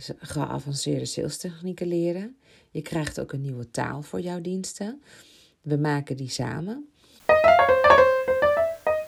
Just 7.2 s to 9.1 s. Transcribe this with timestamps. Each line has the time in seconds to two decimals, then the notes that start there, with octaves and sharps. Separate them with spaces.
7.29 D#5
7.44 E5
7.48 F5
7.59 C#5
7.69 C5
7.84 D5
7.90 C#5
7.98 C5
8.28 C5
8.42 D5
8.57 E5
8.87 D#5